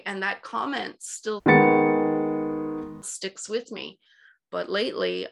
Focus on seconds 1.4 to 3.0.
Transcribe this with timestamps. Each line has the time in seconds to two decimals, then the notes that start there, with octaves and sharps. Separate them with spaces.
1.46 D#3 G#3 B3 A6 C#7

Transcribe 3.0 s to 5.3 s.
sticks with me. But lately